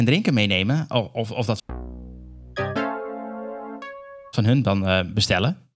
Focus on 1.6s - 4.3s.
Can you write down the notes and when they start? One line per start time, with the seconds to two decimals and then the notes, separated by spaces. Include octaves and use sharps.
1.69 B1
2.56 G2 C3 G4 D5 D#5 G#6
2.76 A3 C#4 A4 C5 F5
3.82 C#5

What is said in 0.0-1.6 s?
drinken meenemen. Of, of, of dat